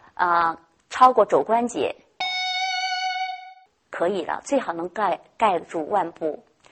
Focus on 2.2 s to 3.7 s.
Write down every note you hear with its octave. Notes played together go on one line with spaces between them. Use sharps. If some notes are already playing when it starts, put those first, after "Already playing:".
F#5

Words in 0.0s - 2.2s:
啊超过肘关节